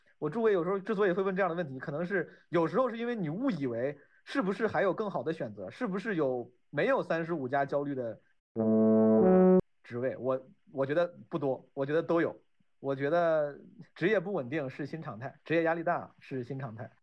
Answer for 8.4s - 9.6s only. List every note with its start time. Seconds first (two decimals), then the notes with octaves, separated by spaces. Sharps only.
8.57 A2
9.21 F#3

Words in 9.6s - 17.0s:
职位？我我觉得不多，我觉得都有。我觉得职业不稳定是新常态，职业压力大是新常态。